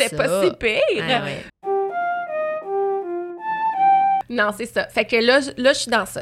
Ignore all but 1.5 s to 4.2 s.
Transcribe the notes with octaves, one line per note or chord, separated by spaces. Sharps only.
G4
F5
D#5
G4
F4
A5
G5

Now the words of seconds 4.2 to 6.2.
Non, c'est ça. Fait que là, je- là, je suis dans ça.